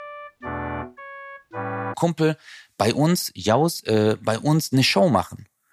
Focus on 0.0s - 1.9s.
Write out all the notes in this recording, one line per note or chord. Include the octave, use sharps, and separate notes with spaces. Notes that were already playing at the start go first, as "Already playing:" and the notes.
Already playing: D5
E2 B2 A3 D4 D5
C#5
A2 G3 C#4 B4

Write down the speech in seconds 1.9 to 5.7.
Kumpel bei uns, Jaus, äh, bei uns eine Show machen?